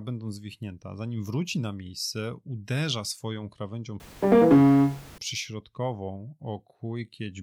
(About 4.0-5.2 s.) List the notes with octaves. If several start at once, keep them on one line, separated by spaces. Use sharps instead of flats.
G3
A#3
E3
C#3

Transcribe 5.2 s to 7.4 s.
przyśrodkową o kłykieć